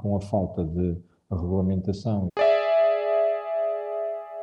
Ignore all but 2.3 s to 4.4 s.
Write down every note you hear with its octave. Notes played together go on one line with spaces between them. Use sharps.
G#4 D5 E5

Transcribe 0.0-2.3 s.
com a falta de regulamentação